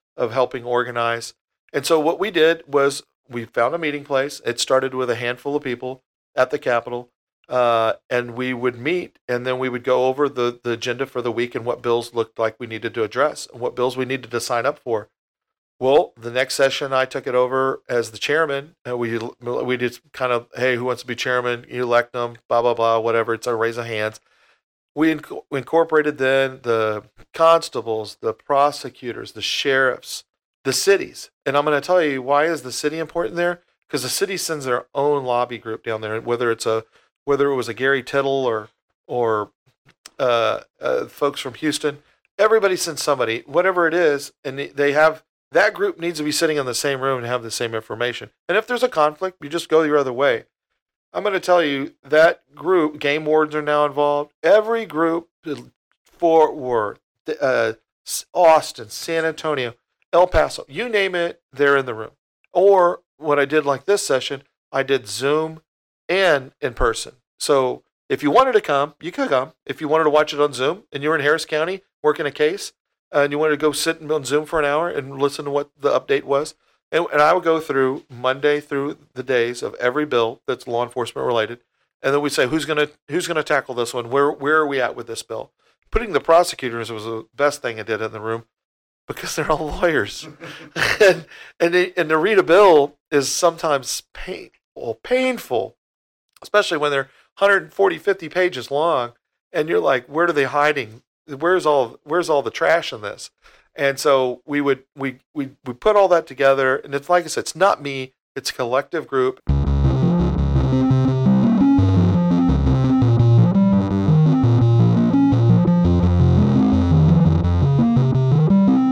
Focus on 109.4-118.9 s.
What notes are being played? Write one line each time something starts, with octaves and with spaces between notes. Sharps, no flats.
C#2
C#2
C3
F3
C#2
C#2
C3
C4
C3
C3
G3
A#3
C#4
G2
F3
F3
C4
C#2
C3
C4
A#2
A#2
F3
G3
G2
G2
D#3
C4
A#2
A#2
F3
A#3
C#4
A#2
F3
F3
F2
F2
C3
G#3
C4
F2
D#3
F3
F2
F2
C#3
A#3
C3
C3
D#3
G3
C4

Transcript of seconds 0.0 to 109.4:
of helping organize. And so what we did was we found a meeting place. It started with a handful of people at the Capitol, uh, and we would meet, and then we would go over the the agenda for the week and what bills looked like we needed to address and what bills we needed to sign up for. Well, the next session I took it over as the chairman, and we we just kind of hey, who wants to be chairman? You elect them, blah blah blah, whatever. It's a raise of hands. We inc- we incorporated then the constables, the prosecutors, the sheriffs, the cities. And I'm going to tell you why is the city important there? Because the city sends their own lobby group down there, whether it's a whether it was a Gary Tittle or or uh, uh, folks from Houston. Everybody sends somebody, whatever it is, and they have that group needs to be sitting in the same room and have the same information. And if there's a conflict, you just go your other way. I'm going to tell you that group, game wardens are now involved. Every group, Fort Worth, uh, Austin, San Antonio, El Paso, you name it, they're in the room. Or what I did like this session, I did Zoom and in person. So if you wanted to come, you could come. If you wanted to watch it on Zoom and you're in Harris County working a case and you wanted to go sit on Zoom for an hour and listen to what the update was, and, and I would go through Monday through the days of every bill that's law enforcement related, and then we'd say who's gonna who's gonna tackle this one? Where where are we at with this bill? Putting the prosecutors was the best thing I did in the room because they're all lawyers, and and, they, and to read a bill is sometimes painful, painful, especially when they're 140, 50 pages long, and you're like, where are they hiding? Where's all where's all the trash in this? And so we would we we we put all that together, and it's like I said, it's not me. It's a collective group.